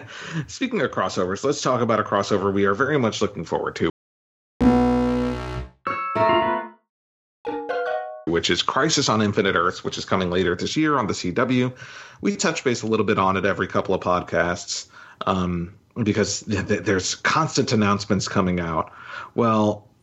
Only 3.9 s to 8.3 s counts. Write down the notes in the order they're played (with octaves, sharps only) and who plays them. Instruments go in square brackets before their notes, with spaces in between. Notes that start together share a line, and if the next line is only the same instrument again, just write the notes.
[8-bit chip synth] B1 [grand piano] B3
[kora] C#5 [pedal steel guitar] E6
[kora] A3 A#4
[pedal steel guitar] F4
B3 F4 B4
[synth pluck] D4 A#4 G#5
B4 C5 F5 C6 F6
D#5 F#5 C#6 F#6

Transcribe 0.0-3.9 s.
Speaking of crossovers, let's talk about a crossover we are very much looking forward to,